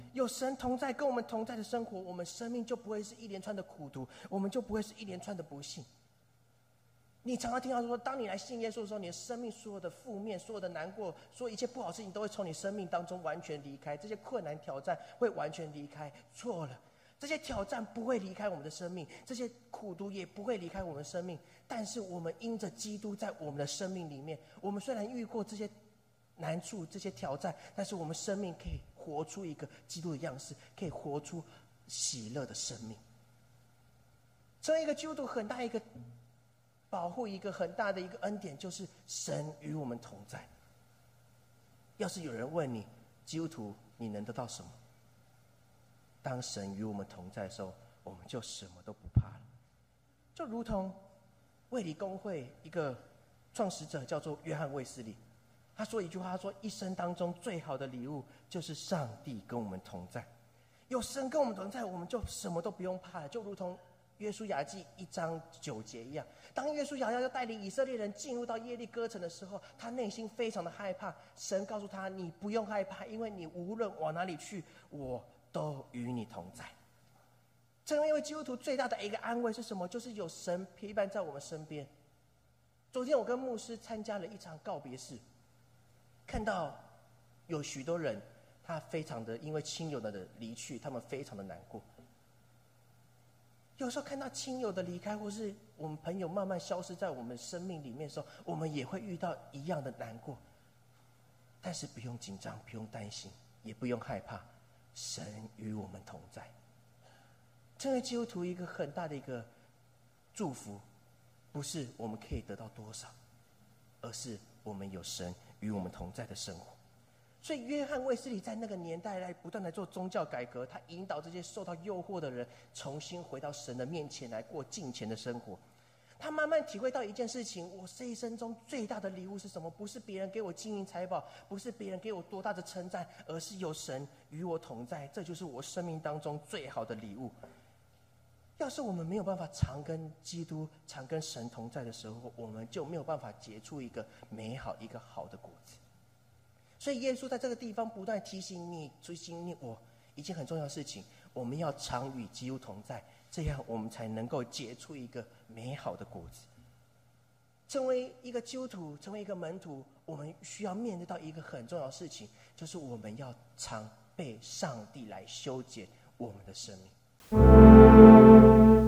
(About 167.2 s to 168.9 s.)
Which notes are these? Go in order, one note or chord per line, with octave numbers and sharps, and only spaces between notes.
C2 C3 A3